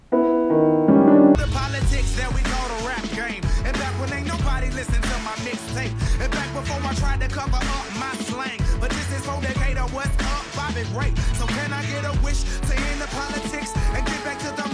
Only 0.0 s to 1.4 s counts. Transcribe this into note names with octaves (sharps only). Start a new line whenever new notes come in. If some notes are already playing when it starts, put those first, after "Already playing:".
B3 E4
D#3
G3 C#4
D4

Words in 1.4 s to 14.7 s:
the politics that we call the rap game. And back when ain't nobody listen to my mixtape. And back before I tried to cover up my slang. But this is for Decatur, what's up, Bobby Ray. So can I get a wish to end the politics and get back to the